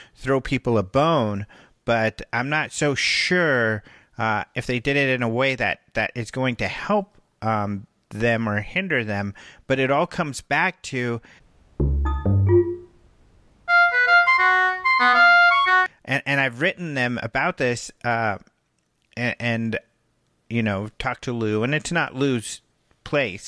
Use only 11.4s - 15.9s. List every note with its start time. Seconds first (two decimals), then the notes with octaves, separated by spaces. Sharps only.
11.80 C#2
12.05 D#4 D#6
12.26 G2
12.47 F4 G#4
13.68 F5
13.93 B4
14.07 F5
14.27 C6
14.38 F#4
14.85 C6
15.00 B3
15.15 F5
15.50 C#6
15.67 F#4